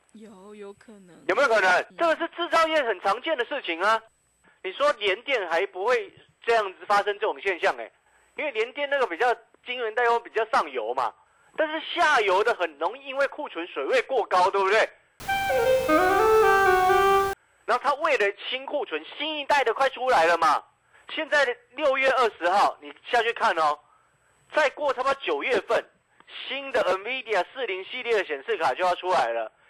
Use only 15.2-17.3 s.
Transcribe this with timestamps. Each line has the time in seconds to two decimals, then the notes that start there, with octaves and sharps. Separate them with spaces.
15.28 G5
15.51 C5
15.58 A#4
15.66 C5
15.89 D#4
15.98 F#4
16.10 G4
16.20 A4
16.43 G4
16.66 F#4
16.89 G4